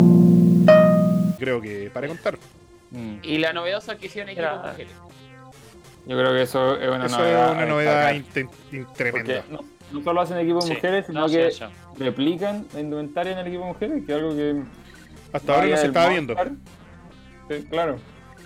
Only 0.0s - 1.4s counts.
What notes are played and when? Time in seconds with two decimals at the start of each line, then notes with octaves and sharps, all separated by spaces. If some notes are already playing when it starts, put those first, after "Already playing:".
Already playing: C2 A#2 F3
0.68 D#5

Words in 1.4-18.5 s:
creo que para contar. Mm. Y la novedosa que hicieron equipo Era- mujeres. Yo creo que eso es una Eso novedad. es una novedad tremenda. Porque no, no solo hacen equipo de Sí, mujeres, sino no, que replican la indumentaria en el equipo de mujeres, que es algo que. Hasta ahora no se estaba viendo. Sí, claro.